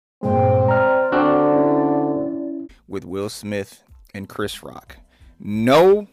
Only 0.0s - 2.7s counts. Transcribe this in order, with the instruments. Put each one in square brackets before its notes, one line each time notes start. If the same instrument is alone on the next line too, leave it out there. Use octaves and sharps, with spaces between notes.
[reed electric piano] G2 A#2 G#3 [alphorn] C4 [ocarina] G5
[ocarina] D5 [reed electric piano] A#5 F6
[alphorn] D3 [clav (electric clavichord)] C4 D4 F#4
[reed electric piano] C#4 E4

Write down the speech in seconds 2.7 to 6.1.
with Will Smith and Chris Rock. No,